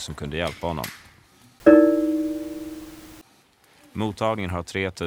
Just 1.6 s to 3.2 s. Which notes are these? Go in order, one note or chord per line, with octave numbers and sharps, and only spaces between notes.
D#4 E4 A#4 D5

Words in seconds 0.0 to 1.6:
som kunde hjälpa honom.